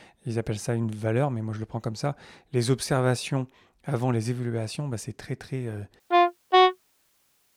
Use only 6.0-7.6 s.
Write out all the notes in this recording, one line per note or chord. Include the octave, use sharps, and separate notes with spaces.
F4
F#4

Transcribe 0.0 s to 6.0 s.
ils appellent ça une valeur, mais moi je le prends comme ça, les observations avant les évaluations, bah, c'est très très euh,